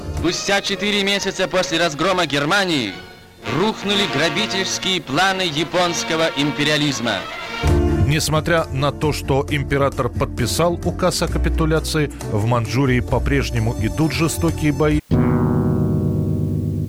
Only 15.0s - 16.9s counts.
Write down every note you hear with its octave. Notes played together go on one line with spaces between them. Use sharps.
G1 D#2 B2